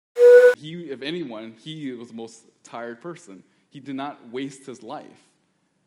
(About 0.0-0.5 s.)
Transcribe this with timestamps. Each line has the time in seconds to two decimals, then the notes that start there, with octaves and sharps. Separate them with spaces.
0.18 B4